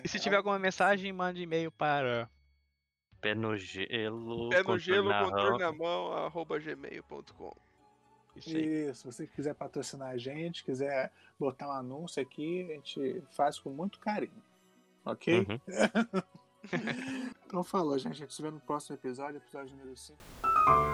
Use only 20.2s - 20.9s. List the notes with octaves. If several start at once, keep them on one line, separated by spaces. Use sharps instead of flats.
E6
D#6
D2 C6 D6